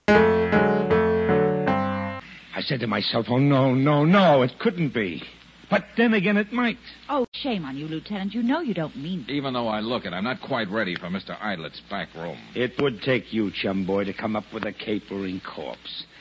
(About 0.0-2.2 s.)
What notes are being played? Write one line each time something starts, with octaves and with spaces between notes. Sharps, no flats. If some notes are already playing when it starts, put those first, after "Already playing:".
G#3
F2 A3
D3 F#3 G#3
F2 A3
D3 F#3
G2 C4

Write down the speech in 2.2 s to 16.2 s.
I said to myself, oh, no, no, no, it couldn't be. But then again, it might. Oh, shame on you, Lieutenant. You know you don't mean it. Even though I look it, I'm not quite ready for Mr. Idlitz's back room. It would take you, chum boy, to come up with a capering corpse.